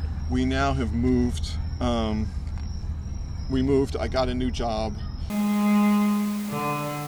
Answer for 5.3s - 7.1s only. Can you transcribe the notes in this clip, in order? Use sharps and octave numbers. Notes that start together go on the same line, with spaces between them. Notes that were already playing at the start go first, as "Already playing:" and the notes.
Already playing: G#3
D3